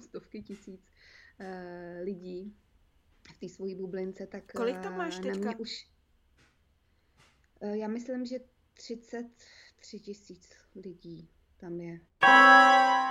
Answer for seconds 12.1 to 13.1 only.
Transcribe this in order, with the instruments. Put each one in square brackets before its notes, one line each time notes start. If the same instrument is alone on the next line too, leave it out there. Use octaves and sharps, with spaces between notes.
[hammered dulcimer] C4 G5 [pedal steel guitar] C#5 [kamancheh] B5